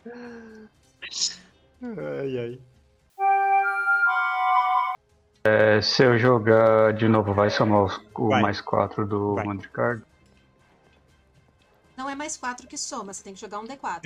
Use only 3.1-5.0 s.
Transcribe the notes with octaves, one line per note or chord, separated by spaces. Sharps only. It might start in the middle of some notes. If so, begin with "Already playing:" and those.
G4 G5
F6
F#5 B5 C6 D6